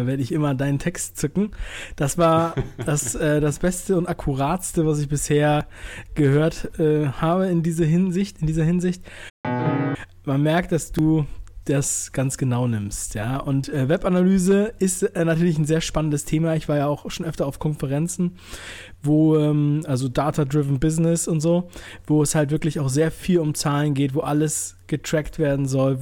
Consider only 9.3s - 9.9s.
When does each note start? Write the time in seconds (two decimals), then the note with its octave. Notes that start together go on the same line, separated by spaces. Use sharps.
9.45 B2
9.59 D#3
9.65 C#3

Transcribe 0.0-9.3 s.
werde ich immer deinen Text zücken. Das war das, äh, das Beste und Akkuratste, was ich bisher gehört äh, habe in dieser Hinsicht, in dieser Hinsicht.